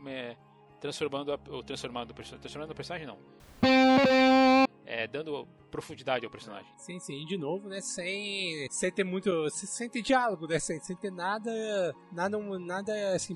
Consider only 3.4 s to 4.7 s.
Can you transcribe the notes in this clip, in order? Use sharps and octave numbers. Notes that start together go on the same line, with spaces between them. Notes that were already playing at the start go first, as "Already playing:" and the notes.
C4
C#4
C4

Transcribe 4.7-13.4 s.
é, dando profundidade ao personagem. Sim, sim, e de novo, né, sem, sem ter muito, sem ter diálogo, né, sem, sem ter nada, nada, nada assim,